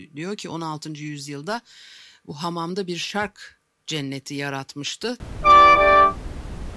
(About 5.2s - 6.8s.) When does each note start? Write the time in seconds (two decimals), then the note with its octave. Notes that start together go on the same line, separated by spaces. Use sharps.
5.44 B3 E4 G4 D5 D6
5.75 A3 D4 G4 D5 D6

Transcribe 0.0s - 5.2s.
Diyor ki 16. yüzyılda bu hamamda bir şark cenneti yaratmıştı.